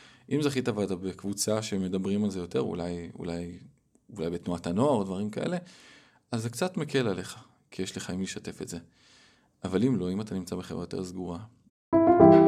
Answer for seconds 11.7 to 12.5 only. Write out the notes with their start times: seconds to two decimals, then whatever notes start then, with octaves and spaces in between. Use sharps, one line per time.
11.93 E4
12.07 F4
12.19 E3 G3 E4 G4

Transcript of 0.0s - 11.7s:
אם זכית ואתה בקבוצה שמדברים על זה יותר, אולי, אולי, אולי בתנועת הנוער או דברים כאלה, אז זה קצת מקל עליך, כי יש לך עם מי לשתף את זה. אבל אם לא, אם אתה נמצא בחברה יותר סגורה,